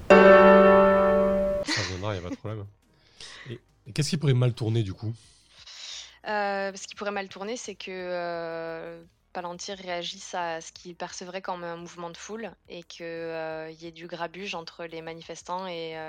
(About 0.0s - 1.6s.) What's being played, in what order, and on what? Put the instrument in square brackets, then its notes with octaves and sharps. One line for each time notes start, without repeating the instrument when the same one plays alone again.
[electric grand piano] G3 F#4 A4 [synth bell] D5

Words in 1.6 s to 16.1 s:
ça viendra, il n'y a pas de problème. Et, et qu'est-ce qui pourrait mal tourner du coup? Ce qui pourrait mal tourner, c'est que, Palantir réagisse à ce qu'il percevrait comme un mouvement de foule et qu'il y ait du grabuge entre les manifestants et